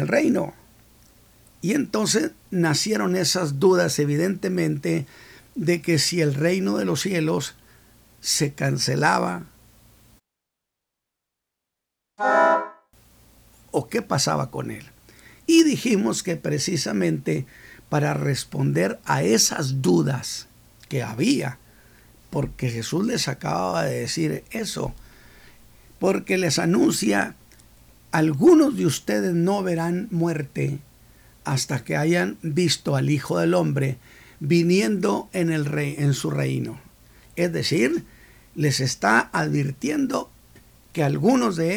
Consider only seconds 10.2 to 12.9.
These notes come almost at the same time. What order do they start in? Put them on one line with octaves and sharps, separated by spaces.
G#3 C4 G3 E4